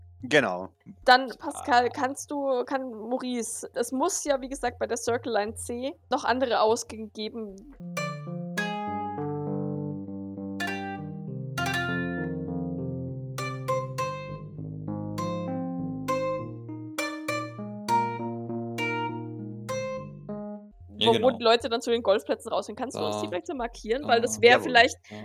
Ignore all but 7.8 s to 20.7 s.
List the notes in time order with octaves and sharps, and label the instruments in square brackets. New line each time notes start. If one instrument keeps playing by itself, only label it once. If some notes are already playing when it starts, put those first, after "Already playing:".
Already playing: [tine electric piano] F3
[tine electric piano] D3 [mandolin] D5
[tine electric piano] F3
[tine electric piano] G#3 [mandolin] G#4
[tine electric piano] G2
D3
G2
G2
G2
G2
[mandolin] F4
[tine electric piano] G3 [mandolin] G4
[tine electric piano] D#3
C3
[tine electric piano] F2 [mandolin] F4
[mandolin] G4
F4
[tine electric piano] F2
D#3
F2
C3
G1
[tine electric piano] C3 [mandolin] D5
[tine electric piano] G1 [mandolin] C5
[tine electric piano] G1 [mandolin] C5
[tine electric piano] G#1
G#1
G#2
[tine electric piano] F3 [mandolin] C5
[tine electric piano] C4
G#1
[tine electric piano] D#4 [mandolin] C5
[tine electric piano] A#2
D#4
[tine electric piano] D#4 [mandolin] D5
[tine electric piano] A#2 [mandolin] D5
[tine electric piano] G#3
[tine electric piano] A#2 [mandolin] A#4
[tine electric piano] A#2
A#2
[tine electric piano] D#4 [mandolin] A#4
[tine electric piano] A#2
G#3
[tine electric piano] G1 [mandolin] C5
[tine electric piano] G1
G#3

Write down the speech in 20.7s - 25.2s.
Ja, wo, genau. die Leute dann zu den Golfplätzen rausgehen. Kannst du uns Da- die vielleicht so markieren? da- Weil das wäre vielleicht Ja.